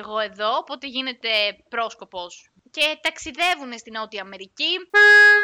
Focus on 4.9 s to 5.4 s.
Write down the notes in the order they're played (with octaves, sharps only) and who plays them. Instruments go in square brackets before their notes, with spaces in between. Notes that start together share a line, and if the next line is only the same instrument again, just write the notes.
[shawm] G#4